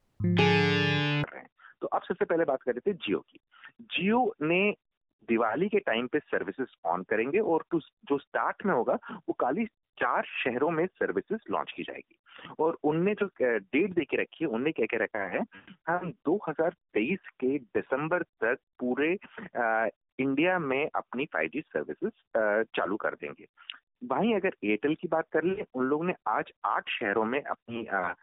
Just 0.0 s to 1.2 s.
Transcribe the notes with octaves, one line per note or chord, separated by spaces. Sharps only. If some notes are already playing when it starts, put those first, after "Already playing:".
G#2 F3
D3 G#4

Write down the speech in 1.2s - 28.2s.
रहे हैं। तो अब सबसे पहले बात कर रहे थे जियो की। जियो ने दिवाली के टाइम पे सर्विसेज़ ऑन करेंगे और जो स्टार्ट में होगा वो काली चार शहरों में सर्विसेज़ लॉन्च की जाएगी। और उनने जो डेट दे के रखी है उनने कह के रखा है हम 2023 के दिसंबर तक पूरे इंडिया में अपनी फाइव सर्विसेज़ चालू कर देंगे। वहीं अगर एयरटेल की बात कर ले, उन लोगों ने आज आठ शहरों में अपनी